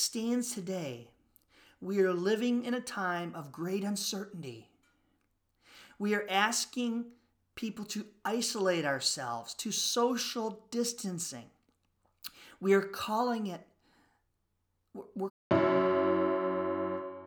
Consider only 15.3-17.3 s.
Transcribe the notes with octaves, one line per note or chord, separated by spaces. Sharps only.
F#2 E4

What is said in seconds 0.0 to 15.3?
stands today, we are living in a time of great uncertainty. We are asking people to isolate ourselves, to social distancing. We are calling it we're